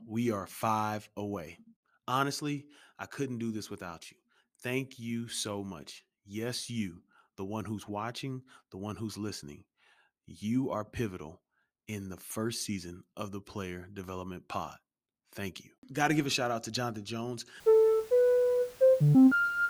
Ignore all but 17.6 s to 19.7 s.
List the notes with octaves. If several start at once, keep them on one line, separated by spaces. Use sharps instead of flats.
A4
B4
C5
D3
C4
F6